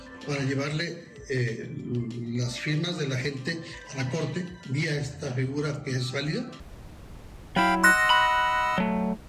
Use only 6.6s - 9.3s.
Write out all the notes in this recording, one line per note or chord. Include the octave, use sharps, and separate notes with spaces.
F#3 E4 F5 G5 B5
D#5 F#5 C6 E6 F#6 A#6
B5
F#3 A3